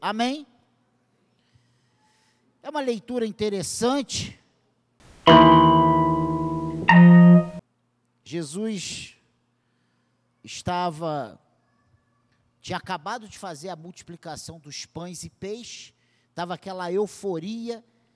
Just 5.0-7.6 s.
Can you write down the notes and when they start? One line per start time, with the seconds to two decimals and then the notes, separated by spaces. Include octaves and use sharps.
5.27 D#2 E3 B5 C6
6.89 F3 D#5 A#5